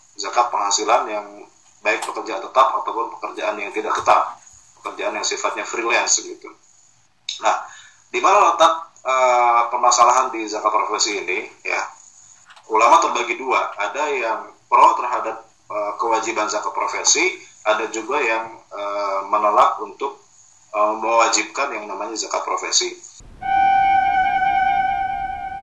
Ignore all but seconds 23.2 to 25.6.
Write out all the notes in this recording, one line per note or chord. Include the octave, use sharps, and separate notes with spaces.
F#5 G5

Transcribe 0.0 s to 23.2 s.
Zakat penghasilan yang baik pekerjaan tetap ataupun pekerjaan yang tidak tetap, pekerjaan yang sifatnya freelance gitu. Nah, di mana letak uh, permasalahan di zakat profesi ini? Ya, ulama terbagi dua. Ada yang pro terhadap uh, kewajiban zakat profesi, ada juga yang uh, menolak untuk uh, mewajibkan yang namanya zakat profesi.